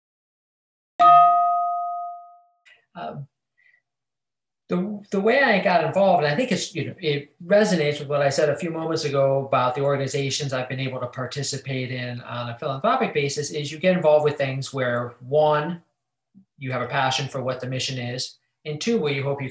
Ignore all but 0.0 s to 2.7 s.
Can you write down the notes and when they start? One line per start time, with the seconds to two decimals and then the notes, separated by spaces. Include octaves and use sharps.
1.00 F5 D#6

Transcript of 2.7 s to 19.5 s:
Um, the, the way I got involved, and I think it's you know it resonates with what I said a few moments ago about the organizations I've been able to participate in on a philanthropic basis, is you get involved with things where one, you have a passion for what the mission is, and two, where you hope you